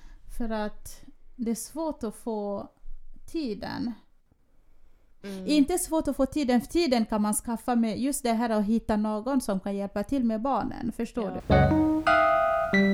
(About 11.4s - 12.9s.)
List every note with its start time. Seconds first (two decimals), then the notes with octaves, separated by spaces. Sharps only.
11.50 C#2 F#2 C#5 D#5 F#5
11.71 D#4
12.07 E5 F5 G5 D#6 F6 F#6
12.73 G3 B6